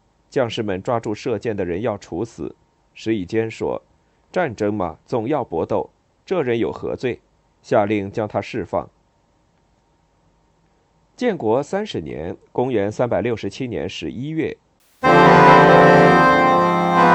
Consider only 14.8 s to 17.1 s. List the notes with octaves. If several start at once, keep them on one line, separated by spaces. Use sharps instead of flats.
D#2 D3 F3 C4 C5
B3 B4
C4 C5
C4 C5
G#2 F3
B3 B4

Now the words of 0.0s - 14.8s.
将士们抓住射箭的人要处死。石邑坚说：“战争嘛，总要搏斗。这人有何罪？”下令将他释放。建国三十年（公元三百六十七年十一月），